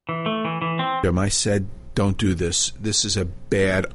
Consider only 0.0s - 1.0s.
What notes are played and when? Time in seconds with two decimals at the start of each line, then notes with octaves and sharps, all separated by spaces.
0.09 E3
0.26 A3
0.45 E3
0.62 E3
0.79 C4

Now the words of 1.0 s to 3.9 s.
him. I said, "Don't do this. This is a bad